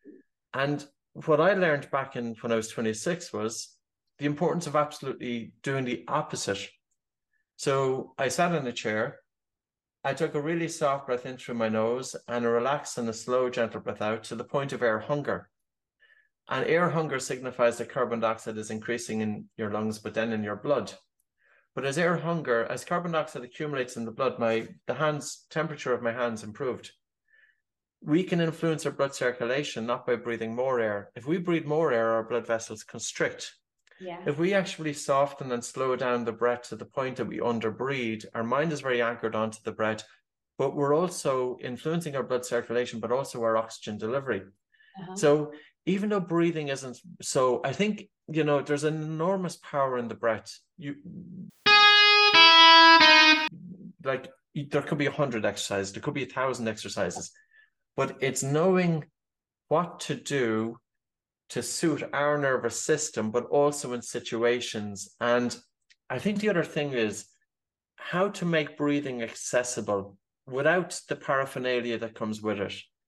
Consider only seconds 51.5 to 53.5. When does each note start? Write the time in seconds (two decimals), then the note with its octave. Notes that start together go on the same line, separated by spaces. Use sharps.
51.67 G#4
52.34 E4
53.01 D#4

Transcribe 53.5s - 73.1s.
like there could be a hundred exercises, there could be a thousand exercises, but it's knowing what to do to suit our nervous system, but also in situations. And I think the other thing is how to make breathing accessible without the paraphernalia that comes with it.